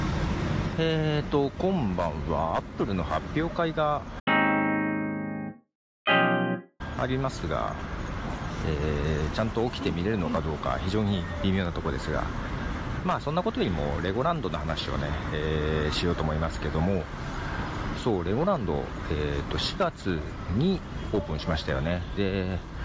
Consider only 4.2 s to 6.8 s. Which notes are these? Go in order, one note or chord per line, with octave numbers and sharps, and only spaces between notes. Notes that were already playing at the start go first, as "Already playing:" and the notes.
D#2 G#2 C4 C#4 D#4
B1 F3 C4 C#4 G4 D#5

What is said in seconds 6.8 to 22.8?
ありますが、えーちゃんと起きて見れるのかどうか非常に微妙なところですが、まあそんなことよりもレゴランドの話をね、えーしようと思いますけども、そう、レゴランド、えーと、4月 にオープンしましたよね。で、